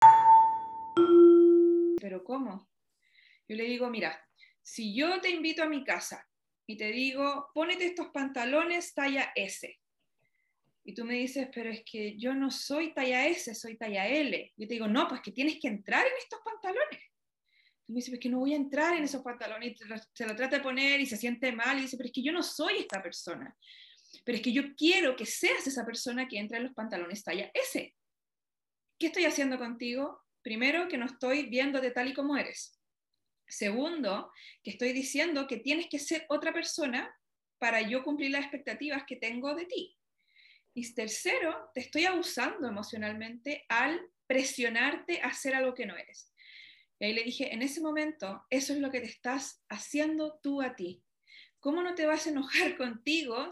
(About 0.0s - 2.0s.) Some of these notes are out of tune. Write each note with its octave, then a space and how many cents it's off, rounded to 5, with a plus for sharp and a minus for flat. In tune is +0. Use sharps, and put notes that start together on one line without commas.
A5 +25
F4 -30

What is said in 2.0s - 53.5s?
pero ¿cómo? Yo le digo, mira, si yo te invito a mi casa y te digo, ponete estos pantalones talla S, y tú me dices, pero es que yo no soy talla S, soy talla L. Yo te digo, no, pues que tienes que entrar en estos pantalones. Y me dice, pero es que no voy a entrar en esos pantalones. Y se lo trata de poner y se siente mal. Y dice, pero es que yo no soy esta persona. Pero es que yo quiero que seas esa persona que entra en los pantalones talla S. ¿Qué estoy haciendo contigo? Primero, que no estoy viéndote tal y como eres. Segundo, que estoy diciendo que tienes que ser otra persona para yo cumplir las expectativas que tengo de ti. Y tercero, te estoy abusando emocionalmente al presionarte a hacer algo que no eres. Y ahí le dije, en ese momento, eso es lo que te estás haciendo tú a ti. ¿Cómo no te vas a enojar contigo